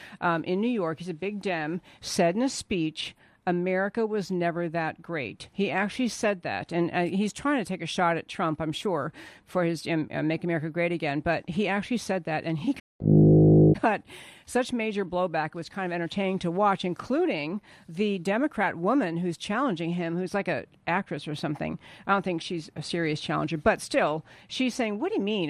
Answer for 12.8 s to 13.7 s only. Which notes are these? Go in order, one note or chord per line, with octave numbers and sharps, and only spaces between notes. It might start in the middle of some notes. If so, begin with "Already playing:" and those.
G#1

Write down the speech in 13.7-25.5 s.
got such major blowback. It was kind of entertaining to watch, including the Democrat woman who's challenging him, who's like an actress or something. I don't think she's a serious challenger, but still, she's saying, "What do you mean?